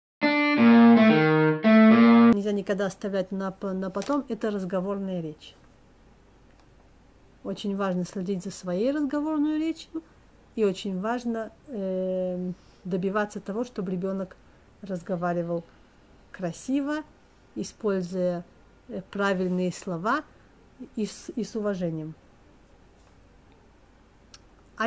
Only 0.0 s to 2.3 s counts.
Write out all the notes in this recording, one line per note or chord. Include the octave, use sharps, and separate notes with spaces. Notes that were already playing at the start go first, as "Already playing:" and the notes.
D4
A#2
A3
D#3
A3
A#2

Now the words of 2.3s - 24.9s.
нельзя никогда оставлять на, на потом, это разговорная речь. Очень важно следить за своей разговорной речью, и очень важно э, добиваться того, чтобы ребенок разговаривал красиво, используя э, правильные слова и с, и с уважением. А